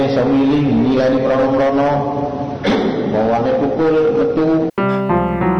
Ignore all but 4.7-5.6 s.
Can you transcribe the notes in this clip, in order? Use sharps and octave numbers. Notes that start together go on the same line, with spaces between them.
C3 G3
C#2 F3
E3 F#3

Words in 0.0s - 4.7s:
Iso miling ngilani krono-krono. Bawane pukul metu